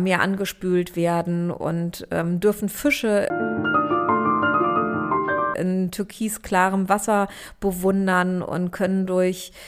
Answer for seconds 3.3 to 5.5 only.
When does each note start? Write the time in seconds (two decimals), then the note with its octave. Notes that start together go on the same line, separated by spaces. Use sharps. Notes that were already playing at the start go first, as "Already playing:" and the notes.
Already playing: D#3 D4 F4 F6
3.39 A3
3.57 D#3
3.64 F6
3.74 D4 D#6
3.91 F4 D6
4.08 A3 C6
4.25 D#3 D6
4.42 D4 F6
4.54 D#6
4.60 F4 D6
4.76 A3 D#6
4.94 D#3
5.11 G4 C6
5.28 D5 G6
5.38 D6